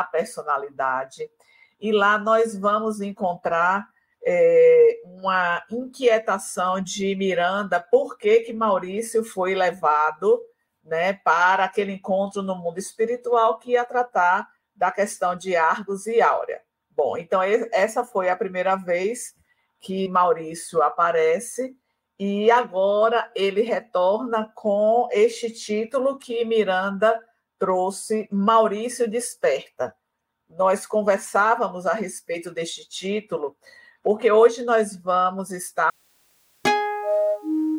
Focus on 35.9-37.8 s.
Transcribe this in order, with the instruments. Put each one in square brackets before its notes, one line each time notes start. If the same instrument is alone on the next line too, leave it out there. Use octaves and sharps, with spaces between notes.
[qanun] G#4 G#5
[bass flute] D#5
D#4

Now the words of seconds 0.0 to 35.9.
Personalidade. E lá nós vamos encontrar é, uma inquietação de Miranda, por que, que Maurício foi levado né, para aquele encontro no mundo espiritual que ia tratar da questão de Argos e Áurea. Bom, então essa foi a primeira vez que Maurício aparece e agora ele retorna com este título que Miranda trouxe, Maurício Desperta. Nós conversávamos a respeito deste título, porque hoje nós vamos estar